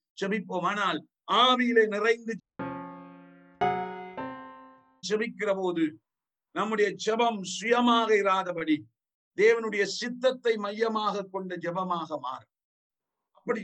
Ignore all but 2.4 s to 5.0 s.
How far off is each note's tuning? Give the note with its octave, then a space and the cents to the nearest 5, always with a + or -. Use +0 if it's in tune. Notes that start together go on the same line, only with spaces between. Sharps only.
F3 +0 C#4 -20
F#3 +0 G#4 -15 F#5 -25
C4 +0 A5 +35